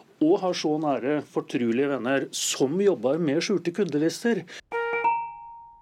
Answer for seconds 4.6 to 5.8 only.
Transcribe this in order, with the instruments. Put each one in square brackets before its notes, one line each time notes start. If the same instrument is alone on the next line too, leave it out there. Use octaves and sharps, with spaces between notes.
[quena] A#4 [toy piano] G#5
[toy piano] G#5
A#5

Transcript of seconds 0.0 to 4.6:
og har så nære, fortrulige venner som jobber med skjulte kundelister,